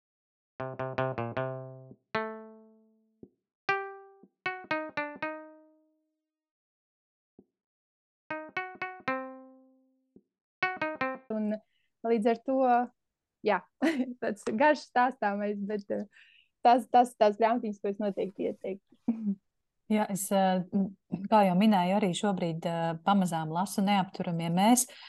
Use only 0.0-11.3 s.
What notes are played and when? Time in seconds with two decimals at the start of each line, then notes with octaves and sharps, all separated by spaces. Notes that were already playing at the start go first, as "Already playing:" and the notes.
0.60 C3
0.79 C3
0.98 C3
1.18 A#2
1.37 C3
2.15 A3
3.69 G4
4.46 F#4
4.71 D#4
4.97 D4
5.22 D#4
8.30 D#4
8.57 F#4
8.82 F#4
9.08 C4
10.63 F#4
10.82 D#4
11.01 C4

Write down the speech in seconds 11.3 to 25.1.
Un līdz ar to, jā, tāds garš stāstāmais, bet tas, tas tās grāmatiņas, ko es noteikti ieteiktu. Jā, es, kā jau minēju, arī šobrīd pamazām lasu neapturamie mēs.